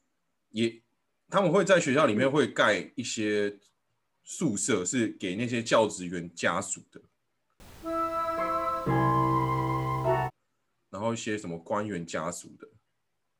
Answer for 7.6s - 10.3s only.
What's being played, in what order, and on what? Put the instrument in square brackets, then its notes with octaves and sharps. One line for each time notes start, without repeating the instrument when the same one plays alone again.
[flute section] E4 E6
[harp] C5 C#6 C7
[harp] C2 C5 G#5 [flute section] B5 C6
[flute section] F#4 A4 A#5 [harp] E5 F#5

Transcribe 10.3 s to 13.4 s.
然后一些什么官员家属的，